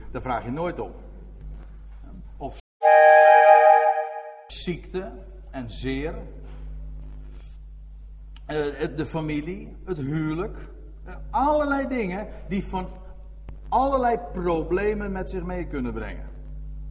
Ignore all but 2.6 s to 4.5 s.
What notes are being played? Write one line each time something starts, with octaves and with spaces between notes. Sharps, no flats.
A#4 D#5 G5 G#5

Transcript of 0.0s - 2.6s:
daar vraag je nooit om. Of